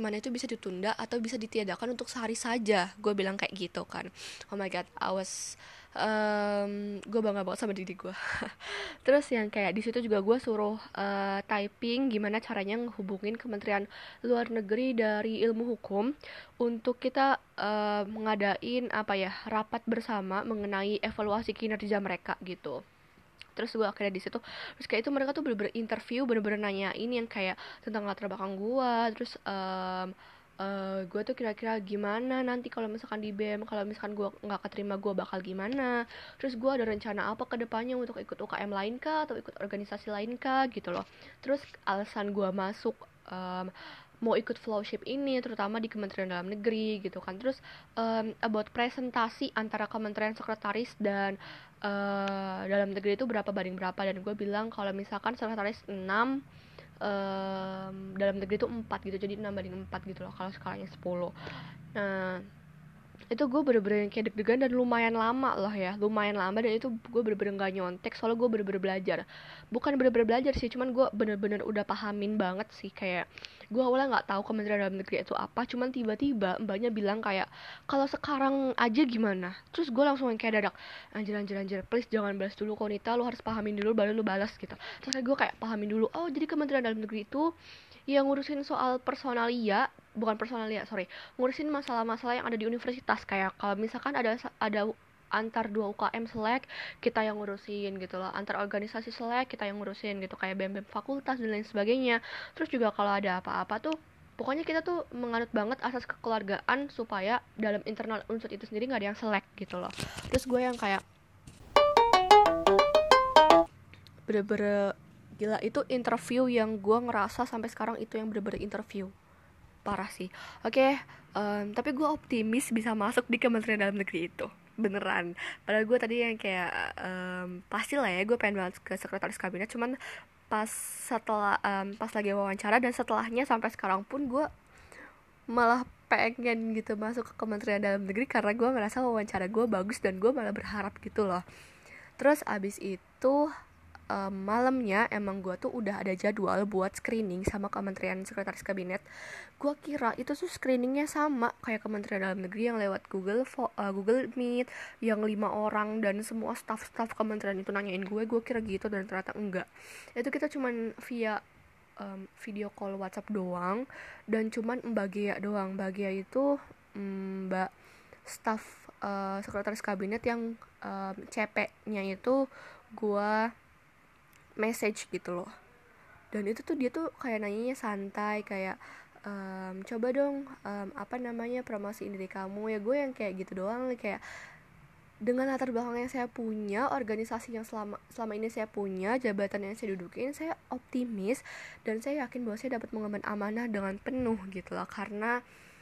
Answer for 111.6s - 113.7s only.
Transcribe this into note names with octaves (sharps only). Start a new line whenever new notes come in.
D5
A#4
F#4
G#4
E3
G3
D5
D#5
C5
D#4
E3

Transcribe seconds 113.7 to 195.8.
bener-bener gila itu interview yang gue ngerasa sampai sekarang itu yang bener-bener interview parah sih. Oke okay, um, tapi gue optimis bisa masuk di Kementerian Dalam Negeri itu. Beneran. Padahal gue tadi yang kayak um, pasti lah ya gue pengen banget ke sekretaris kabinet. Cuman pas setelah um, pas lagi wawancara dan setelahnya sampai sekarang pun gue malah pengen gitu masuk ke Kementerian Dalam Negeri karena gue ngerasa wawancara gue bagus dan gue malah berharap gitu loh. Terus abis itu um, malamnya emang gue tuh udah ada jadwal buat screening sama Kementerian Sekretaris Kabinet. Gue kira itu tuh screeningnya sama kayak Kementerian Dalam Negeri yang lewat Google uh, Google Meet yang lima orang dan semua staff-staff kementerian itu nanyain gue gue kira gitu dan ternyata enggak. Itu kita cuman via um, video call WhatsApp doang dan cuman Mbak doang. Mbak Gia itu staff uh, sekretaris kabinet yang um, CP-nya itu gue message gitu loh. Dan itu tuh dia tuh kayak nanyanya santai kayak um, coba dong um, apa namanya promosi diri kamu. Ya gue yang kayak gitu doang kayak dengan latar belakang yang saya punya, organisasi yang selama selama ini saya punya, jabatan yang saya dudukin, saya optimis dan saya yakin bahwa saya dapat mengemban amanah dengan penuh gitu loh. Karena